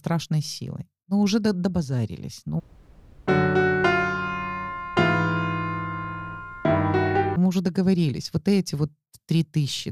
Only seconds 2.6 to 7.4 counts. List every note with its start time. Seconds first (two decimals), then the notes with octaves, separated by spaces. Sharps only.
3.28 F#2 D3 F#4
3.55 F#4
3.84 F4
4.96 G#2 E3 F4
6.65 G2 D#3 E4
6.94 F#4
7.15 G4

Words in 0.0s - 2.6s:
страшной силой. Ну, уже до- добазарились, ну,